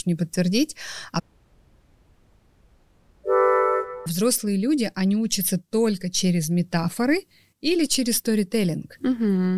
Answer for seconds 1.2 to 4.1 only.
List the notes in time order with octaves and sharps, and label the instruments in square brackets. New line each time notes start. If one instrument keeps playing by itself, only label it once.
[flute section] G4 A4 B4 D5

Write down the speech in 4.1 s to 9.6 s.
взрослые люди, они учатся только через метафоры, или через сторителлинг. Угу.